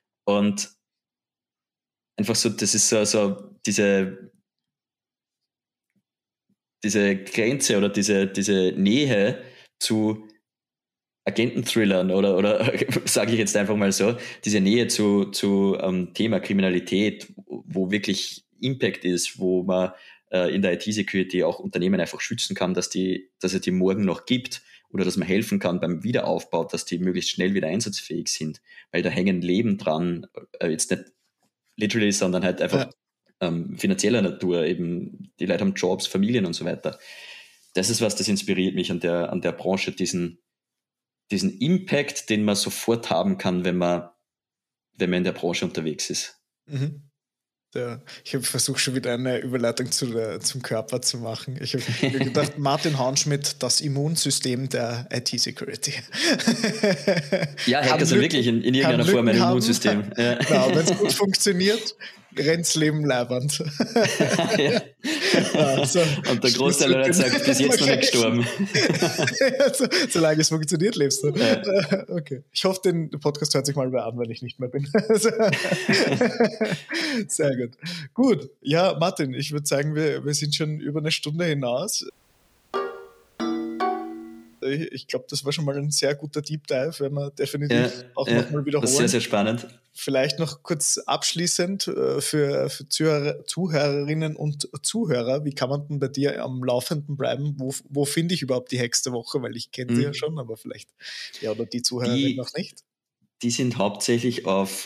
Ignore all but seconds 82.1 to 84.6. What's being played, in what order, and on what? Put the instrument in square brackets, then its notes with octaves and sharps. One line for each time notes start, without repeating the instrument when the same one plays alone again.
[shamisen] G4 A#4 C#5
[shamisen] D3 [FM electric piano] A#3 E4
[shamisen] F#4 G4 F#5